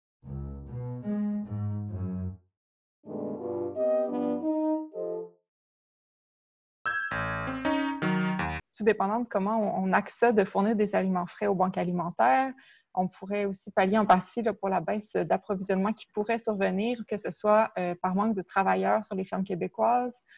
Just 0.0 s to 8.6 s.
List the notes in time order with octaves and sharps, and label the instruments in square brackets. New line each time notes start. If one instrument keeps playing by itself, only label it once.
[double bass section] C#2
B2
G#3
G#2
F#2
[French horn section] G2 B2 D#3 G#3 A3 D4
G2 B2 F4
B3 C4 G4 D#5
G2 F3 B3 D4
D#4
F3 G4 A4 C5 D#5
[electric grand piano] E6 G6 G#6
A1
C4
C#4 D#4
D#3 F#3
D#2